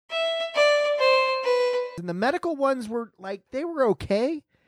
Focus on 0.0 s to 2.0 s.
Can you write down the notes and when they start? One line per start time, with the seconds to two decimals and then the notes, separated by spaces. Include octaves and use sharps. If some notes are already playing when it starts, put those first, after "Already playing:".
0.11 E5
0.55 D5
0.99 C5
1.44 B4